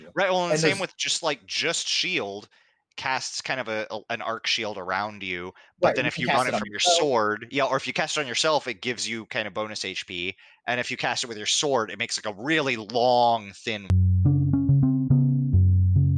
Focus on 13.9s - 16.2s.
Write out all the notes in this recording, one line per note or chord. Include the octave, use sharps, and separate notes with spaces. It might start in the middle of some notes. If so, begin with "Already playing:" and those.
Already playing: F#2
C#3 D4
C#4
C#3
C4
C#3 B3
F#2
C#3